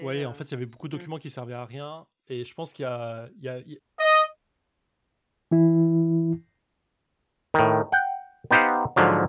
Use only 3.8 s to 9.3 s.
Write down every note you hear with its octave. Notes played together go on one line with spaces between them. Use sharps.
D#5
E3 E4
A2 D#3
F#5 G5
B3 D#4 G4 C5 F5 F#5
G#2 D3 F3 F#3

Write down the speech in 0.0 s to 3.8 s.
Ouais, en euh, fait, il y avait beaucoup de mm. documents qui servaient à rien, et je pense qu'il y a, il y a, il